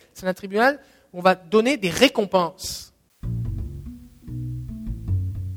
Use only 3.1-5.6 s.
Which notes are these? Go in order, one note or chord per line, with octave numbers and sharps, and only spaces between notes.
A#1
F#1
C#2
B3
B1
A3
A1
F#2
F#2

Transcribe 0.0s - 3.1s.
C'est un tribunal on va donner des récompenses.